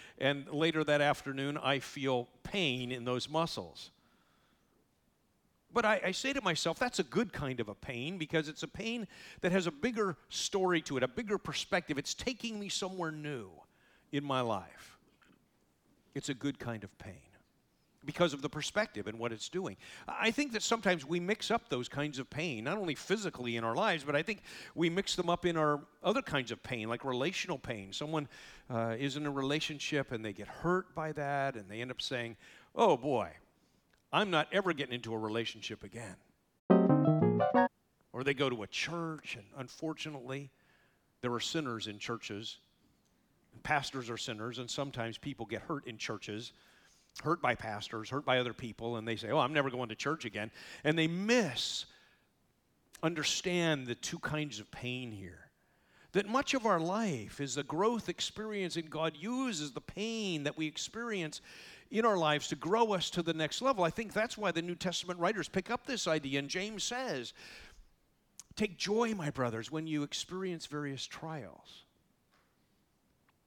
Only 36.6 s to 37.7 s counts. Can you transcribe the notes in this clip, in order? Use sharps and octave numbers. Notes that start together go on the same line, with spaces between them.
F#3 A3 C4 G4 D#5
D3 C4 D#4
D#3 E5
A2 F3 A#3 G#4
C5 D5 F5 F#5
B3 C#5 F#5 A#5 G#6